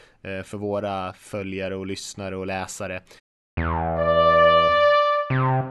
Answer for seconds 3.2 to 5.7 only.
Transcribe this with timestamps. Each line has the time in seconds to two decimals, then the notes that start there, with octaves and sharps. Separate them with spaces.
3.57 E2
3.98 D5
5.30 C3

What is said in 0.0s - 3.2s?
eh, för våra följare och lyssnare och läsare